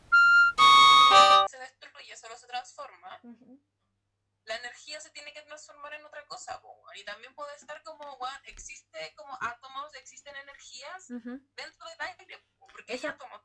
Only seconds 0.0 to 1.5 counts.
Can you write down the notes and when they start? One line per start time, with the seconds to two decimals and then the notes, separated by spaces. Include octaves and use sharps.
0.12 F6
0.58 C#6 D#6
1.11 G4 D5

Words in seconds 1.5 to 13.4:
se destruye, solo se transforma, la energía se tiene que transformar en otra cosa. y también puede estar como, weón, existe como átomos, existen energías dentro del aire, po, porque Esa- hay átomos